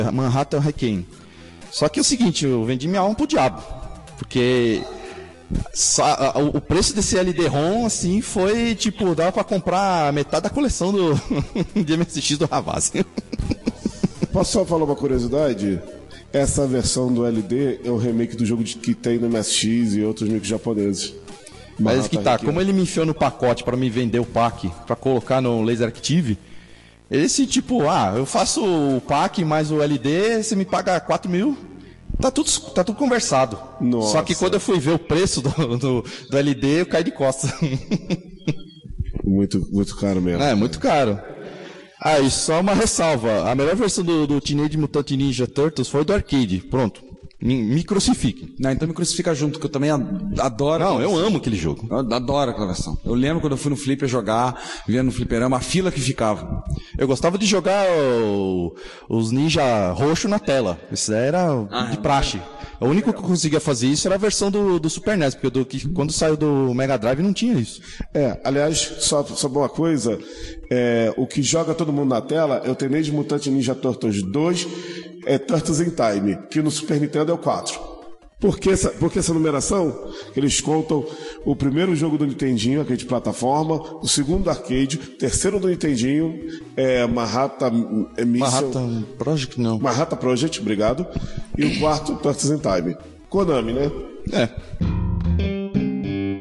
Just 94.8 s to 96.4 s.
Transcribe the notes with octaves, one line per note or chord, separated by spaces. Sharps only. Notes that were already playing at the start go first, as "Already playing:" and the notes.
D#1 C#2 G#2 F3
E2 F3
G3
C#3 G3 G#3 C4
G2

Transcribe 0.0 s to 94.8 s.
Manhattan Hurricane. Só que é o seguinte, eu vendi minha alma pro diabo. Porque o o preço desse LD-ROM, assim, foi tipo, dava pra comprar metade da coleção do de MSX do Havasi. Posso só falar uma curiosidade? Essa versão do LD é o remake do jogo de- que tem no MSX e outros micros japoneses. Mas que tá, como ele me enfiou no pacote pra me vender o pack, pra colocar no Laser Active, esse tipo, ah, eu faço o pack mais o LD, você me paga 4 mil, tá tudo, tá tudo conversado. Nossa. Só que quando eu fui ver o preço do, do, do LD, eu caí de costas. Muito, muito caro mesmo. É, muito caro. Ah, e só uma ressalva. A melhor versão do, do Teenage Mutant Ninja Turtles foi do arcade. Pronto. Me, crucifiquem. Não, então me crucifica junto, que eu também adoro. Não, eu amo aquele jogo. Eu adoro aquela versão. Eu lembro quando eu fui no Flipper jogar, vendo no fliperama, a fila que ficava. Eu gostava de jogar o- os ninja roxo na tela. Isso era de praxe. O único que eu conseguia fazer isso era a versão do, do Super NES, porque do, que, quando saiu do Mega Drive não tinha isso. É, aliás, só, só uma coisa, é, o que joga todo mundo na tela é o Teenage Mutant Ninja Turtles 2, é Turtles in Time, que no Super Nintendo é o 4. Por que essa, por que essa numeração? Eles contam o primeiro jogo do Nintendinho, aquele de plataforma, o segundo do arcade, o terceiro do Nintendinho, é Manhattan é Mission, Manhattan Project não. Manhattan Project, obrigado, e o quarto Turtles in Time. Konami, né? É.